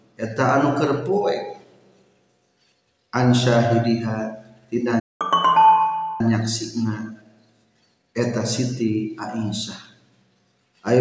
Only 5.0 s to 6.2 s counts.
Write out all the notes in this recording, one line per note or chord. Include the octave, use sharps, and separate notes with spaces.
D6
C#6
C6
A5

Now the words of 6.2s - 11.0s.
nyaksina. Eta Siti Aisyah. Ai